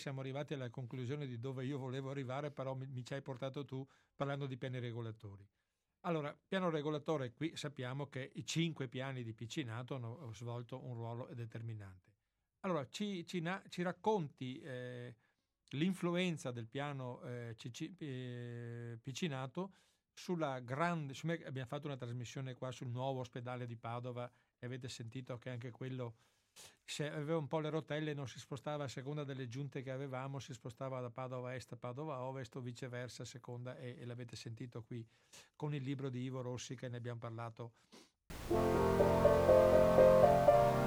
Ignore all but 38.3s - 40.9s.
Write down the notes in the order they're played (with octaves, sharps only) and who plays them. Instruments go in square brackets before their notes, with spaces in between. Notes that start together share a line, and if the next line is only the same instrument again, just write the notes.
[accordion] F2 C3 F3 A3 [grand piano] F4 A4
[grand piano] G4 A#4
A#4 D5
A#4 D5
C5 D#5
C5 D#5
C5 D#5
D5 F5
[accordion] C3 D#3 G3 A#3 [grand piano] D5 F5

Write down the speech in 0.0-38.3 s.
siamo arrivati alla conclusione di dove io volevo arrivare, però mi, mi ci hai portato tu parlando di piani regolatori. Allora, piano regolatore, qui sappiamo che i cinque piani di Piccinato hanno svolto un ruolo determinante. Allora, ci, ci, ci racconti eh, l'influenza del piano eh, CC, eh, Piccinato sulla grande... Su me, abbiamo fatto una trasmissione qua sul nuovo ospedale di Padova e avete sentito che anche quello se aveva un po' le rotelle non si spostava a seconda delle giunte che avevamo, si spostava da Padova Est a Padova Ovest o viceversa a seconda e, e l'avete sentito qui con il libro di Ivo Rossi che ne abbiamo parlato